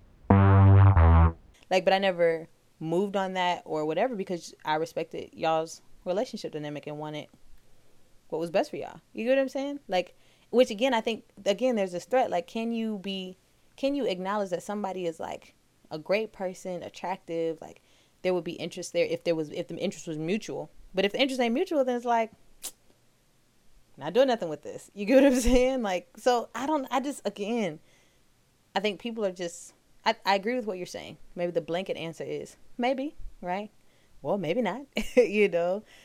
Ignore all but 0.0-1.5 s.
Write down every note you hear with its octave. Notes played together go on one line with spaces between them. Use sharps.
G2
E2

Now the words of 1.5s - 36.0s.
Like, but I never moved on that or whatever because I respected y'all's relationship dynamic and wanted what was best for y'all. You get what I'm saying? Like, which again, I think again, there's this threat. Like, can you be, can you acknowledge that somebody is like a great person, attractive, like there would be interest there if there was if the interest was mutual. But if the interest ain't mutual, then it's like not doing nothing with this. You get what I'm saying? Like so I don't I just again I think people are just I, I agree with what you're saying. Maybe the blanket answer is maybe, right? Well, maybe not. you know,